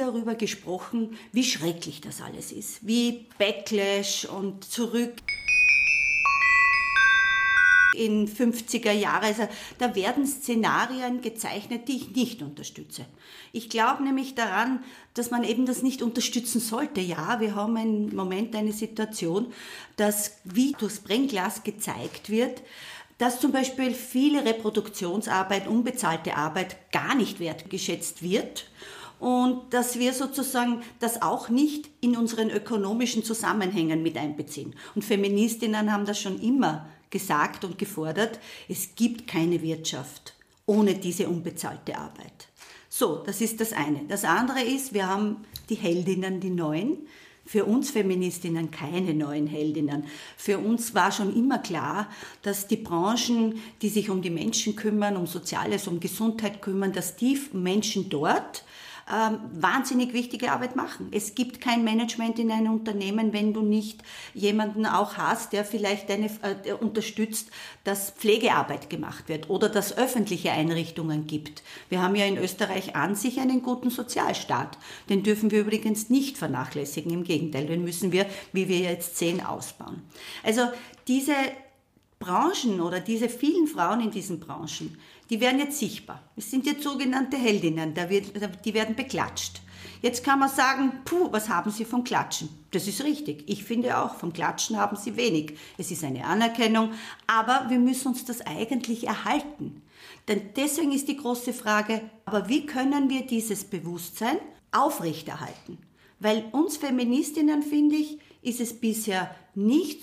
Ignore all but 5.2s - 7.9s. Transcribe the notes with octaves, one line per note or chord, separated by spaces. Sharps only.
C#7
D#7
D7
E7
C#6
B6
C#7
G6
F#6
F#6